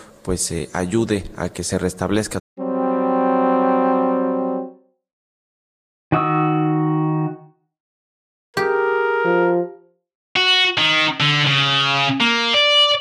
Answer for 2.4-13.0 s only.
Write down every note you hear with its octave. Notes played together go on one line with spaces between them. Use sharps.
F#3 G3 C4
D#3 F#4 D#6 E6
G4 G#4 A#4
F3
F#4
D#3
D3
C#3
A#3
D5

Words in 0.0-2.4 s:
pues eh, ayude a que se restablezca